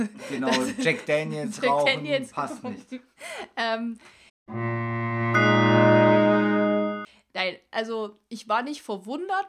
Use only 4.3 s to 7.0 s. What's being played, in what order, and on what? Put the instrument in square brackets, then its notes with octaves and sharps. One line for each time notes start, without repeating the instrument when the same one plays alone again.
[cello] A#2
[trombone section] G#3 D#4 [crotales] D#6 F#6 C7